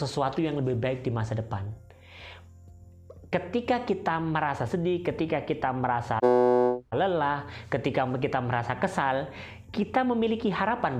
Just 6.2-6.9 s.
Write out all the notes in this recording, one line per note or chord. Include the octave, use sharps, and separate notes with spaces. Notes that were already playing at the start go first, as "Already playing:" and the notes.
B2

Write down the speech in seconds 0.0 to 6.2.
sesuatu yang lebih baik di masa depan ketika kita merasa sedih, ketika kita merasa